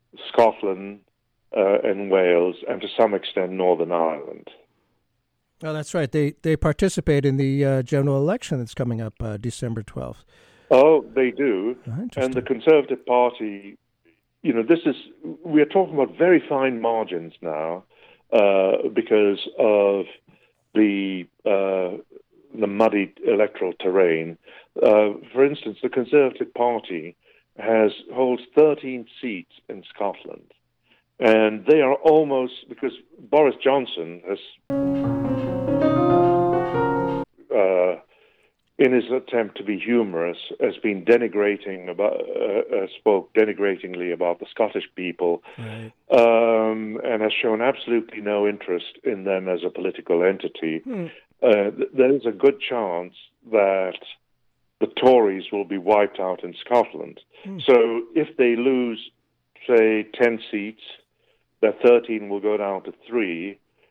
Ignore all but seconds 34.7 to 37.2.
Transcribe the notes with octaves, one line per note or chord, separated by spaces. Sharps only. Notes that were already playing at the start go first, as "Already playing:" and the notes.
Already playing: C#3 C#4
F#3
A#2
A#2 C4
F#3
D#3 C#4
D#4
C3
F4
F3 F4
F3
F3 F#4
C#3 A#4
F3